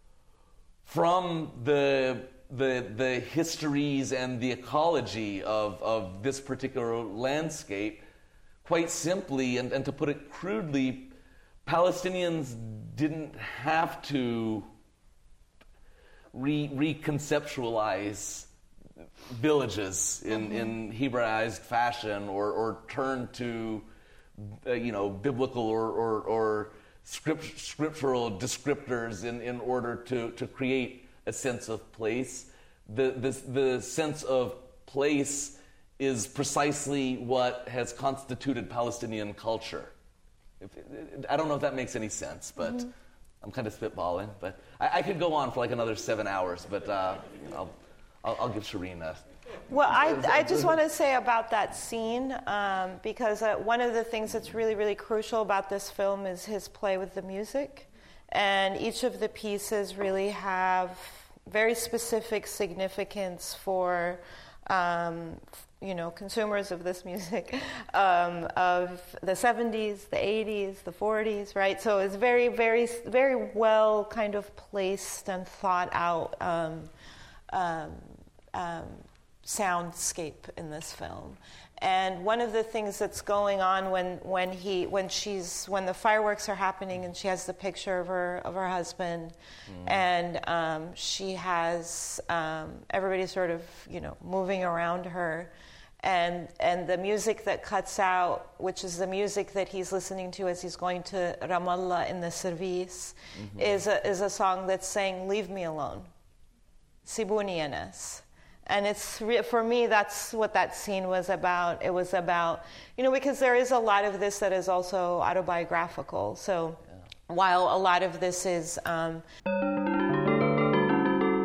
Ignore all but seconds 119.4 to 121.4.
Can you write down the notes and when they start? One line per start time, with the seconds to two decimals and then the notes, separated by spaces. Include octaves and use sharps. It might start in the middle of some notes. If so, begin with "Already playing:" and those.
119.46 G3 C#5
119.62 D4
119.77 G3
119.87 E4
119.94 D4
120.00 F#4
120.09 D3 G4
120.26 A3 D4 A4
120.41 D3 B4
120.57 A3 D4 A4
120.73 G3 F#4
120.89 C#4 E4
121.05 G3 F#4
121.21 C#4 A4